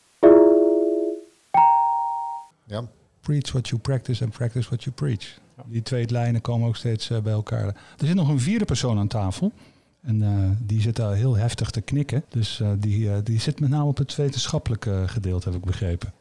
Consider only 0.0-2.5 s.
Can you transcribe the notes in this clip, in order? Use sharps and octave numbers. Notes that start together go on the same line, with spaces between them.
E4 F4 G#4 D5 E5
G5 A#5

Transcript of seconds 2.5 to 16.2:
Ja. Preach what you practice and practice what you preach. Die twee lijnen komen ook steeds uh, bij elkaar. Er zit nog een vierde persoon aan tafel. En uh, die zit daar heel heftig te knikken. Dus uh, die, die zit met name op het wetenschappelijke gedeelte, heb ik begrepen.